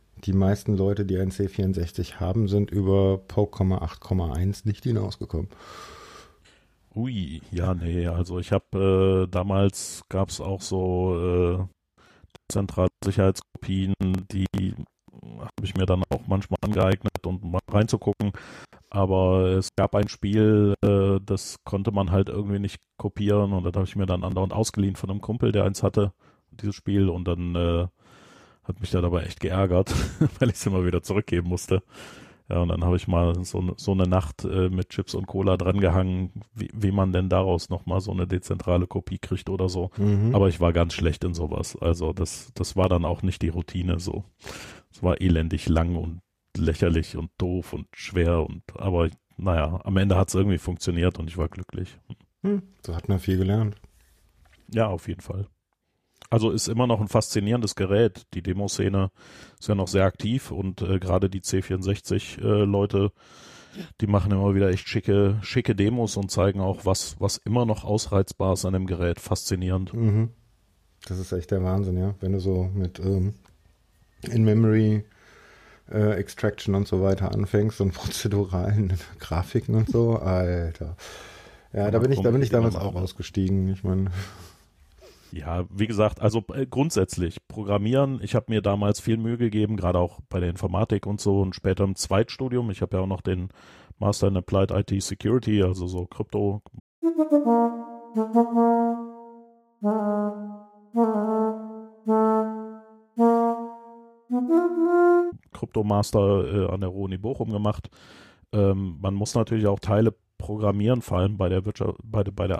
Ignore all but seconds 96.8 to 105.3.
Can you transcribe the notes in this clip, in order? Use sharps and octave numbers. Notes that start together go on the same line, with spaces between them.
E4
D#4
D4
A#3
A3
A#3
A#3
G#3
A3
G#3
A#3
A3
G#3
A3
A3
A#3
B3
E4
F4
E4
F4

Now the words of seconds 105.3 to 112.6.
Krypto-Master äh, an der Uni Bochum gemacht. Ähm, man muss natürlich auch Teile programmieren, vor allem bei der Wirtschaft, bei, bei der